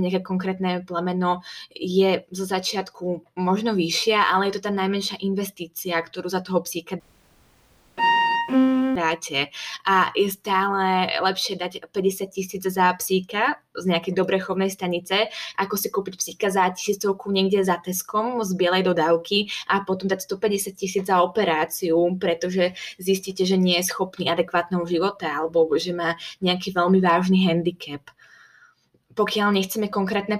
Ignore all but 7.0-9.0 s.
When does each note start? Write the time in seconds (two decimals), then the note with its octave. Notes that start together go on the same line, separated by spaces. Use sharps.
8.00 A#5
8.50 C4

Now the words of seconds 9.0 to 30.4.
dáte. A je stále lepšie dať 50 tisíc za psíka z nejakej dobrej chovnej stanice, ako si kúpiť psíka za tisícovku niekde za Teskom z bielej dodávky a potom dať 150 tisíc za operáciu, pretože zistíte, že nie je schopný adekvátneho života alebo že má nejaký veľmi vážny handicap. Pokiaľ nechceme konkrétne